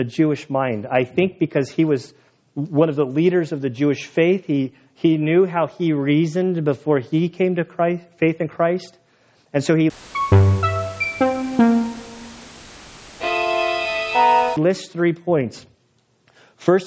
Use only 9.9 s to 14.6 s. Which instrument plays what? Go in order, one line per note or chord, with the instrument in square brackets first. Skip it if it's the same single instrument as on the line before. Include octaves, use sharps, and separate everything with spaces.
[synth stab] C#6
G2
E5
D7
C4
A#3
[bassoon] F4 [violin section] A4 E5 D#6
[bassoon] B3 [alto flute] A#5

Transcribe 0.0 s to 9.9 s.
the Jewish mind. I think because he was one of the leaders of the Jewish faith, he he knew how he reasoned before he came to Christ, faith in Christ. And so he